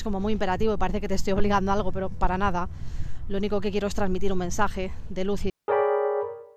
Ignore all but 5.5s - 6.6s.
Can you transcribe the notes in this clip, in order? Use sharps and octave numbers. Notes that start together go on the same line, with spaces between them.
G#4 A#4 C#5 D5 G5 B5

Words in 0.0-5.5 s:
es como muy imperativo y parece que te estoy obligando a algo, pero para nada. Lo único que quiero es transmitir un mensaje de luz y